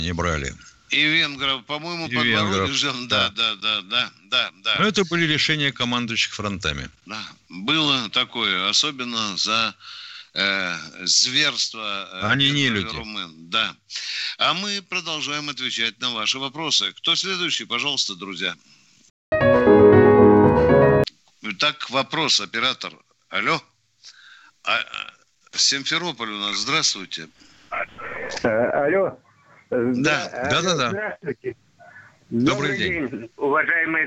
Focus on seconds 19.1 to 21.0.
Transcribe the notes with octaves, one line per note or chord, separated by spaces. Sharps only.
D#5
B2 C#5
B4
G#3 D#4 G#4
G#4
B2 F#4
G#4
G#3 D#4 B4
B4
D#2 B4
B4
C#3 G#3 C#5
D#5